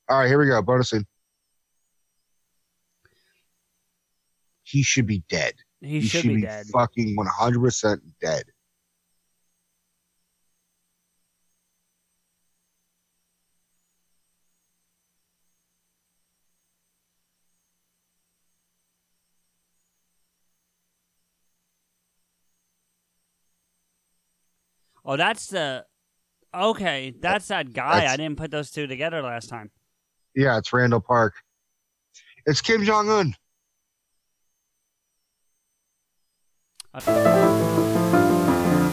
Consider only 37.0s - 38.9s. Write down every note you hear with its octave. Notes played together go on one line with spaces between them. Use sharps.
A2 E5
D5
F3 E5
G4
A2 E4
E3
A2
F3
G2 F4
F3
F2
D3 F3